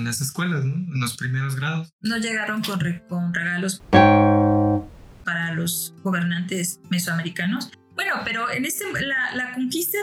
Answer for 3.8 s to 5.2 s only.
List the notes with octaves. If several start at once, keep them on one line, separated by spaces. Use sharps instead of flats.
G#2 C#5 G5